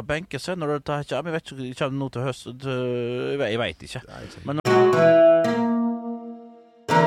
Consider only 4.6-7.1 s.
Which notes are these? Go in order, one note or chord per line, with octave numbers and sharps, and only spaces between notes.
F#3 G#3 F#4
E3
A#3
D3 E3 A#4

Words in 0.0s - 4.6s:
å benke seg når det kommer. Jeg vet ikke, kommer nå til høst til, Jeg vet ikke. Men